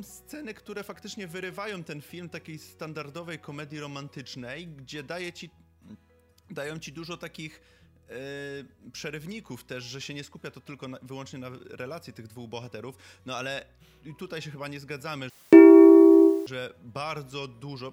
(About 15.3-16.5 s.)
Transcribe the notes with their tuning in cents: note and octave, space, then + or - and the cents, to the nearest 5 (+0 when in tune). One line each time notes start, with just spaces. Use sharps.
E4 +0 G4 +5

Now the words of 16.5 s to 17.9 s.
że bardzo dużo,